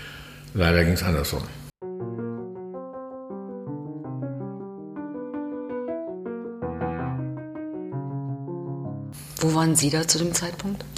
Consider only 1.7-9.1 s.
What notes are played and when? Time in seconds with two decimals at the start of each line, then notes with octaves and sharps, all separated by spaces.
1.82 F#3
2.00 A#2
2.18 A#3
2.38 F#3
2.55 F#3
2.74 C4
2.93 C4
3.11 C4
3.30 G3
3.48 B3
3.67 D3
3.85 D#3
4.04 C3
4.22 C#4
4.40 G3
4.60 G3
4.78 D#3
4.96 D4
5.14 B3
5.34 D4
5.52 B3
5.69 B3
5.88 E4
6.07 F#3
6.26 A#3
6.45 A#3
6.62 E2
6.81 E2
6.99 C3
7.18 D#4
7.37 D#4
7.55 D#4
7.73 F#3
7.92 C#3
8.10 C#3
8.28 C#3
8.47 F3
8.66 C#3
8.85 G#2